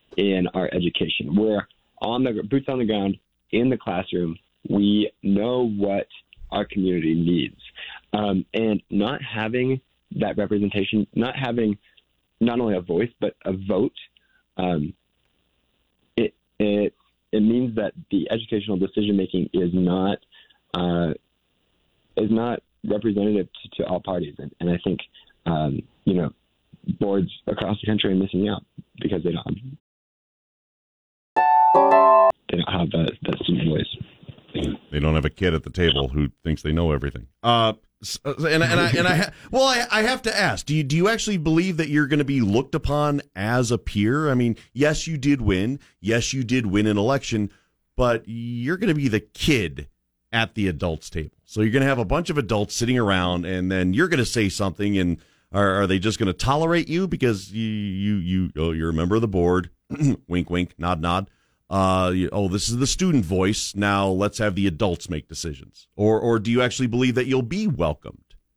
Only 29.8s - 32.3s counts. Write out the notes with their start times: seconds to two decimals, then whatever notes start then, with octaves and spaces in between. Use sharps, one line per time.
31.36 F#5 A5
31.74 G3 C#4 D6
31.91 E5 A5 C6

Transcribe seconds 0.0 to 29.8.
in our education. We're on the boots on the ground in the classroom. We know what our community needs, um, and not having that representation, not having not only a voice but a vote. Um, it it means that the educational decision making is not uh, is not representative to, to all parties, and, and I think um, you know boards across the country are missing out because they don't